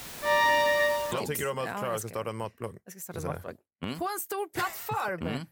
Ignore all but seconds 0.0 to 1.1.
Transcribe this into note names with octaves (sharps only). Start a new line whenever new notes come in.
D5 A#5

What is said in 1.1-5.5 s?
Vad tycker du om att Ja, Klara jag ska starta en matblogg? Jag ska starta en matblogg. Mm. På en stor plattform.